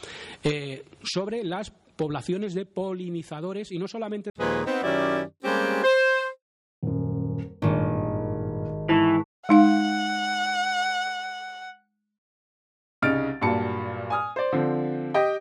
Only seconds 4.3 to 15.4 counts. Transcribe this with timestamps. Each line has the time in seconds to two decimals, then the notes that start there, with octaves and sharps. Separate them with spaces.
4.39 D#2 A#2 F3 G#3 G#4 B4
4.65 B3 C4 D#4
4.83 F#2 D#3 C#4 E4 G4 D5
5.44 G3 G#3 A#3 C4 C#4 G4
5.83 C5
6.83 D#1 F#2
7.62 G#1 G2 A#2 D#3 G4
8.89 G#2 E3 A5 C#6
9.49 G#3 D#4 F5 F#5
13.02 C2 C#3 D#4 F6 A6 D7
13.41 G2 A#2 F#3 A5 C#7
14.10 G#5 D#6 F6
14.36 C5 D5
14.52 D3 F3 C4
15.14 G4 D#5 G5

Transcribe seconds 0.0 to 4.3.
eh, sobre las poblaciones de polinizadores, y no solamente